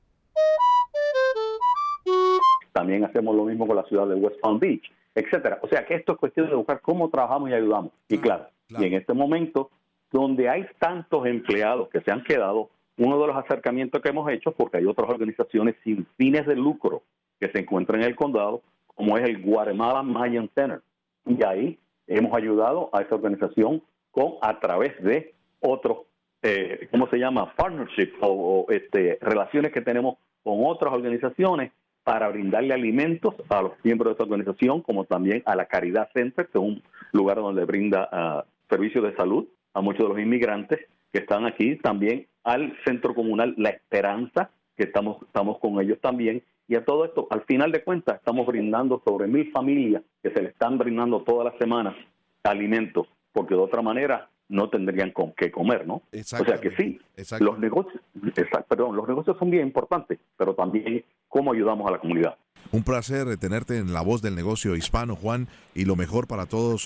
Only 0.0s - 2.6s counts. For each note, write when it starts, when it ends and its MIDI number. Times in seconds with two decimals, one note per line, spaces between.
0.36 0.56 75
0.58 0.80 83
0.94 1.10 74
1.13 1.31 72
1.34 1.56 69
1.60 1.72 83
1.75 1.93 86
2.06 2.40 66
2.40 2.52 84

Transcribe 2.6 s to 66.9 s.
También hacemos lo mismo con la ciudad de West Palm Beach, etcétera. O sea que esto es cuestión de buscar cómo trabajamos y ayudamos. Y claro, y en este momento donde hay tantos empleados que se han quedado, uno de los acercamientos que hemos hecho, porque hay otras organizaciones sin fines de lucro que se encuentra en el condado, como es el Guatemala Mayan Center. Y ahí hemos ayudado a esa organización con a través de otros, eh, ¿cómo se llama? Partnerships o, este, relaciones que tenemos con otras organizaciones para brindarle alimentos a los miembros de esa organización, como también a la Caridad Center, que es un lugar donde brinda uh, servicios de salud a muchos de los inmigrantes que están aquí, también al Centro Comunal La Esperanza, que estamos, estamos con ellos también, y a todo esto, al final de cuentas, estamos brindando sobre mil familias que se le están brindando todas las semanas alimentos, porque de otra manera no tendrían con qué comer, ¿no? O sea que sí, los negocios, perdón, los negocios son bien importantes, pero también cómo ayudamos a la comunidad. Un placer tenerte en la voz del negocio hispano, Juan, y lo mejor para todos